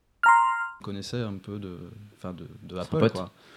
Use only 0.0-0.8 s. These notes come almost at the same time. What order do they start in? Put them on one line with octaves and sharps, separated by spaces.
F6 A#5 C6